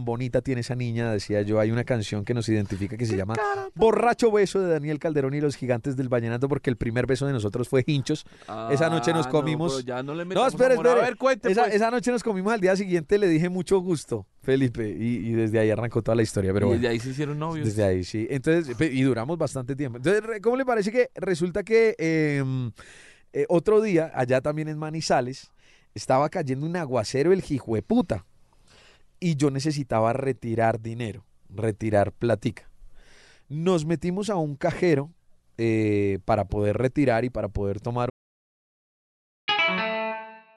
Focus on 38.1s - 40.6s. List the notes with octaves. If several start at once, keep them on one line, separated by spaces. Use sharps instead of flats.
G#4
E4
F#3
A3